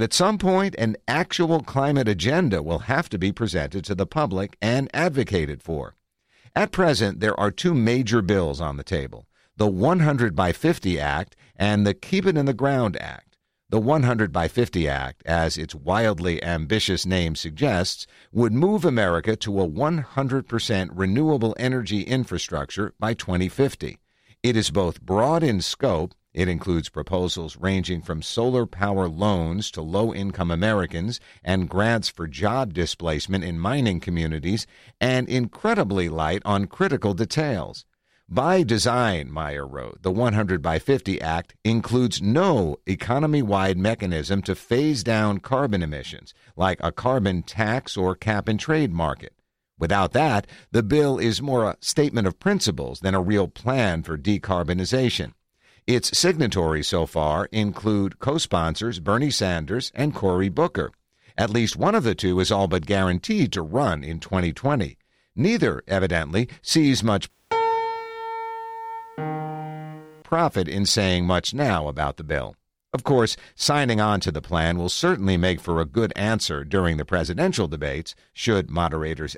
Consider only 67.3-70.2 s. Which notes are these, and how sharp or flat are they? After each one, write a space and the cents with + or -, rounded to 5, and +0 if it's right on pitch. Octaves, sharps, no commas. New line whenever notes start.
A4 +45
D#3 -5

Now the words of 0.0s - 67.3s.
at some point an actual climate agenda will have to be presented to the public and advocated for. At present, there are two major bills on the table the 100 by 50 Act and the Keep It in the Ground Act. The 100 by 50 Act, as its wildly ambitious name suggests, would move America to a 100% renewable energy infrastructure by 2050. It is both broad in scope it includes proposals ranging from solar power loans to low income Americans and grants for job displacement in mining communities, and incredibly light on critical details. By design, Meyer wrote, the 100 by 50 Act includes no economy wide mechanism to phase down carbon emissions, like a carbon tax or cap and trade market. Without that, the bill is more a statement of principles than a real plan for decarbonization. Its signatories so far include co-sponsors Bernie Sanders and Cory Booker. At least one of the two is all but guaranteed to run in 2020. Neither, evidently, sees much